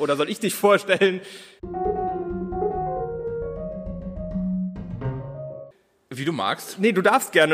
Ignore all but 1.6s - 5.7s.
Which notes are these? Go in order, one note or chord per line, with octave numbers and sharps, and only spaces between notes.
F3 F4
F#4
F3 G#4
F#3 F#4
F3 F4
F4
F#3
F4
F3 F#4
G#4
D#3 F#4
C5
C#3 A#4
D#3
A#4
D#3
D#3 C#5
F3 D#5
F#3 C#5
F3 C#5
F#3 C#5
F3 D#5
F#3
F3
A#2
C3
C#3
C#5
D#5
C#5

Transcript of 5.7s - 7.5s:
Wie du magst. Nee, du darfst gerne.